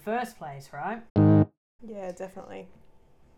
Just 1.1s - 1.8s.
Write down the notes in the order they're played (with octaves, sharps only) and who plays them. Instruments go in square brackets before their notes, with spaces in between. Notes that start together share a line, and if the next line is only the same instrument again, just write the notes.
[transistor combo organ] G#2 D#3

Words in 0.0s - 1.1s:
first place, right?